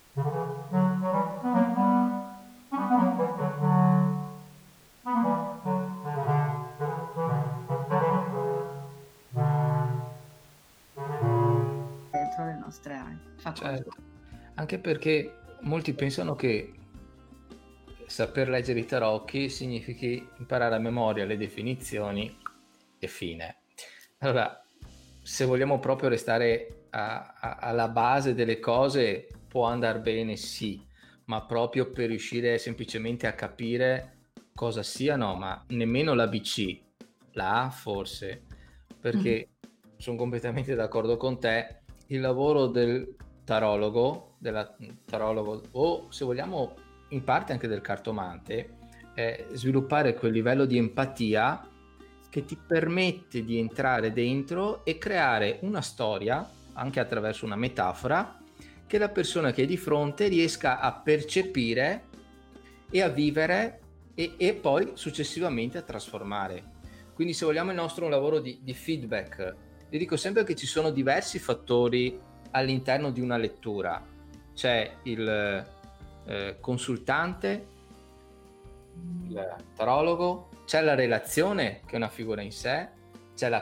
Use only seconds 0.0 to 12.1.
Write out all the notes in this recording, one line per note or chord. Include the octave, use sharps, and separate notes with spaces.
C#3
D3
C#3 E3
D3 F#3
F#3
E3 G3
B3
F#3 A#3
G3 B3
C#4
G3 B3
B3
F#3 A#3
E3 G3
D3 F#3
D3 F#3
B3
A#3
E3 G3
D3 F#3
D3
C#3
B2 D3
D3
C#3 E3
E3
B2 D3
C#3 E3
D3 F#3
E3
D3 F#3
C#3 E3
B2 D3
C#3
D3
A#2 C#3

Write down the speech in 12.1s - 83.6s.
dentro le nostre facoltà. Certo. Anche perché molti pensano che saper leggere i tarocchi significhi imparare a memoria le definizioni e fine. Allora, se vogliamo proprio restare a, a, alla base delle cose, può andare bene, sì, ma proprio per riuscire semplicemente a capire cosa sia, no, ma nemmeno l'ABC, la A forse, perché mm. sono completamente d'accordo con te, il lavoro del tarologo, della tarologo o se vogliamo in parte anche del cartomante, è sviluppare quel livello di empatia che ti permette di entrare dentro e creare una storia, anche attraverso una metafora, che la persona che è di fronte riesca a percepire e a vivere e, e poi successivamente a trasformare. Quindi se vogliamo il nostro lavoro di, di feedback, io dico sempre che ci sono diversi fattori all'interno di una lettura. C'è il eh, consultante, il tarologo, c'è la relazione che è una figura in sé, c'è la